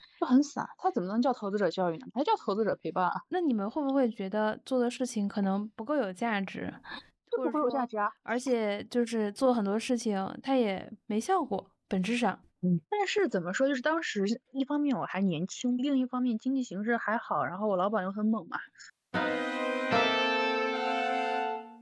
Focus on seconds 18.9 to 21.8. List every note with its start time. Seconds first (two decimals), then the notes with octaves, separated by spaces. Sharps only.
19.14 B3 C4 D#4 B4 C5 D#5 F5
19.92 A#3 A4 E5
20.73 F5 F#5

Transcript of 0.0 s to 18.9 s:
就很散，他怎么能叫投资者教育呢？还叫投资者陪伴啊，那你们会不会觉得做的事情可能不够有价值，或者这不会有价说，值啊。而且就是做很多事情它也没效果，本质上。但是怎么说，就是当时一方面我还年轻，另一方面经济形势还好，然后我老板又很猛嘛，